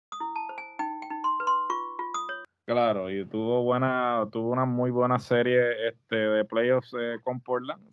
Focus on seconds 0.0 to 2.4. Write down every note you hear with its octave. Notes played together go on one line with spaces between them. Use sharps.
D#6
E4
A5
C5
G#5
D#4 G5
G5
D#4
C6
B4
C6
F4 C#6
F4
D#6
C#5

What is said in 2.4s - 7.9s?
Claro, y tuvo buena, tuvo una muy buena serie este, de playoffs eh, con Portland.